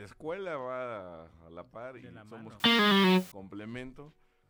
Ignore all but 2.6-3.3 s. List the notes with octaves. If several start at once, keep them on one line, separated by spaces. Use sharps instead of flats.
A#3
G#3
G3
F#3